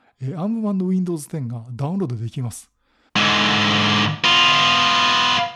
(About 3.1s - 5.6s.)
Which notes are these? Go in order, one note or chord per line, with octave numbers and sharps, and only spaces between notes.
G#2 D3
B3 F4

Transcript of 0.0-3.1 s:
えー、ARM 版の Windows 10がダウンロードできます。